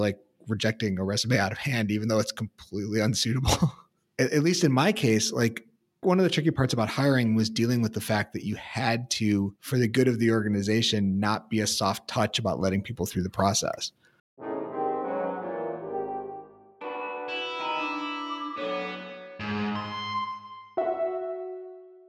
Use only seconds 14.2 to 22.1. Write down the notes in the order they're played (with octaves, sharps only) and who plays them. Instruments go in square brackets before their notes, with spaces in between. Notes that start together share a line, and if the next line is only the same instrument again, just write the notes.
[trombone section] E2 A2 C3 C#4 D#4 G#4
G2 D#3 C4 G4 G#4 C5
G#2 F#3 B3 C#4
E2 A#2
G#1 G4
[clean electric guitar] D4 F#4 [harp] B4
[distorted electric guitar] E4
[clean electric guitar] D#3 D#5 A#5
[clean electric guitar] D4 [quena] D6
[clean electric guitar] D3 F#3 [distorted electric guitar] B3 [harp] C#5
[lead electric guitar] G#2
C6
[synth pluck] F#4 E5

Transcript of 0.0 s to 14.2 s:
like rejecting a resume out of hand, even though it's completely unsuitable. at, at least in my case, like one of the tricky parts about hiring was dealing with the fact that you had to, for the good of the organization, not be a soft touch about letting people through the process.